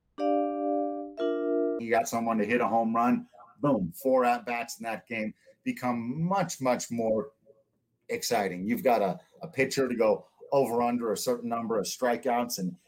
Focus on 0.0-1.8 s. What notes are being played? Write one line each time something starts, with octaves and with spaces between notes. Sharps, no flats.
D4 G4 D5 F5
D4 F4 A#4 E5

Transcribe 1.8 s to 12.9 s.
You got someone to hit a home run, boom, four at bats in that game become much, much more exciting. You've got a, a pitcher to go over under a certain number of strikeouts, and